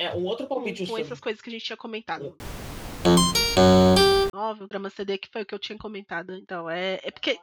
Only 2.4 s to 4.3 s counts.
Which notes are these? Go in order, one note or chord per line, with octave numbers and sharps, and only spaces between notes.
F2
C6
A#4
F#2
G4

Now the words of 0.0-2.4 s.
É, um outro Com, palpite com sobre- essas coisas que a gente tinha comentado.